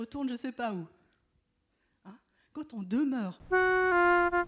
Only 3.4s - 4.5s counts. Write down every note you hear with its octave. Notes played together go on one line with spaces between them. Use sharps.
F#4
F4
F4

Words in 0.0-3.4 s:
retourne je ne sais pas où. Hein? Quand on demeure,